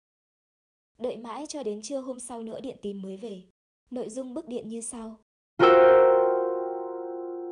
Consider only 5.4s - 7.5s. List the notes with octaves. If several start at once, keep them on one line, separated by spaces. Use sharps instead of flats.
F4 F#4 A#4 C5 G5 E6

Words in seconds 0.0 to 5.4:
Đợi mãi cho đến trưa hôm sau nữa điện tìm mới về. Nội dung bức điện như sau.